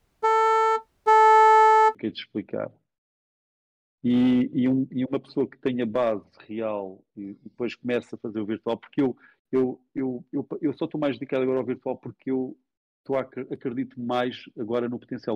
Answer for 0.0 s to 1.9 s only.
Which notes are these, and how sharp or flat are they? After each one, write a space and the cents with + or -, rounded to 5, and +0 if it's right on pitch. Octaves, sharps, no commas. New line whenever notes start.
A4 +15
A4 -10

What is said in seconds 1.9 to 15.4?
que é de explicar? E, e, um, e, uma pessoa que tenha base real e, depois começa a fazer o virtual, porque eu, eu, eu, eu, eu só estou mais dedicado agora ao virtual porque eu estou a, acredito mais agora no potencial,